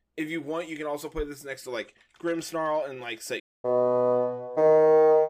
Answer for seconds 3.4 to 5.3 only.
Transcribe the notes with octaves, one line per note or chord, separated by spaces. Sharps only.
B2
D#3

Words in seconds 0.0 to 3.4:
if you want you can also play this next to like Grimmsnarl and like set